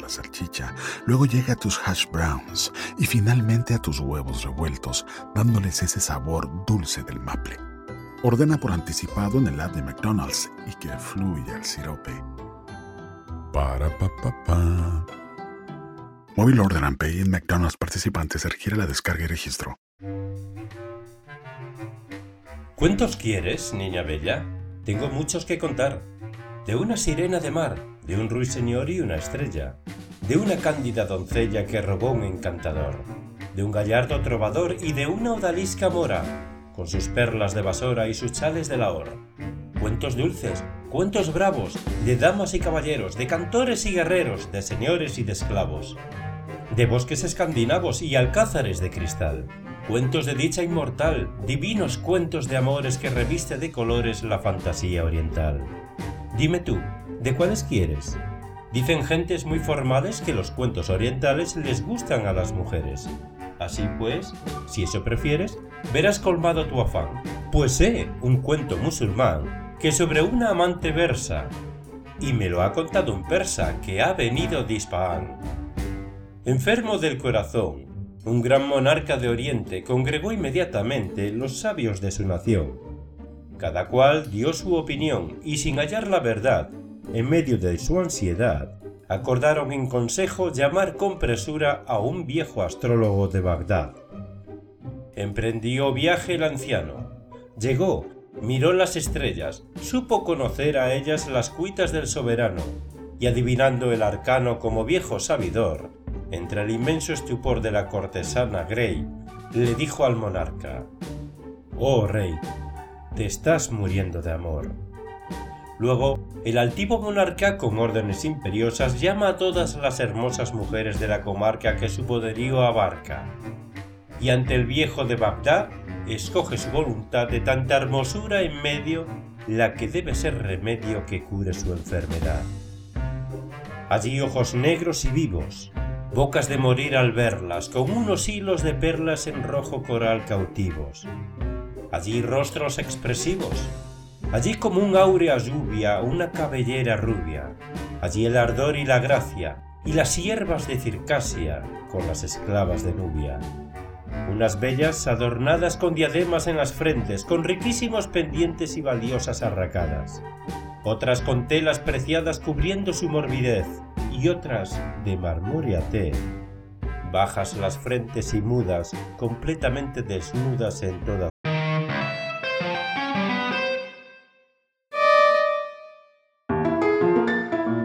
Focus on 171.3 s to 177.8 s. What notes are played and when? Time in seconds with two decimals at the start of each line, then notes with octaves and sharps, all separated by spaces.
171.45 D#3
171.89 C#2
172.01 E5
172.44 C5
172.61 F3
172.75 G5
172.97 C#4
173.15 G3
173.29 B3
173.52 C5
174.94 D5 D#5
176.49 D#2
176.65 E4
176.81 G#4
177.01 F3
177.16 A#3
177.27 A6
177.52 E4
177.66 A#2